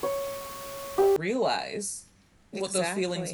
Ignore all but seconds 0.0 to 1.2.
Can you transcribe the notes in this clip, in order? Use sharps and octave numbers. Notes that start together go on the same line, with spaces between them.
C#5
G4 E5